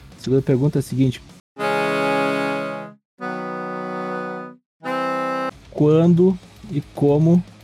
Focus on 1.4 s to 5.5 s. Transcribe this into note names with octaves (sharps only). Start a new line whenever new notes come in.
C#3 E3 G#3 C#4
D#3 F#3 B3
E3 G3 C4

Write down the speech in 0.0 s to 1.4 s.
segunda pergunta é a seguinte: